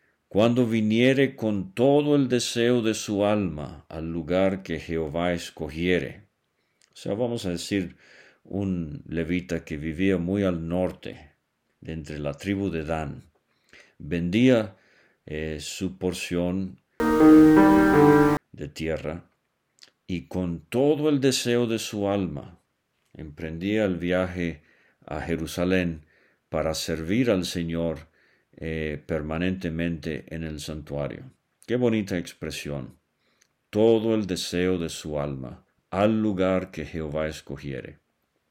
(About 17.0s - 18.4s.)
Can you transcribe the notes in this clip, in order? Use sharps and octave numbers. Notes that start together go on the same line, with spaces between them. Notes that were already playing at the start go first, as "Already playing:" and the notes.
Already playing: A#3 D#4
D#3
G3
D3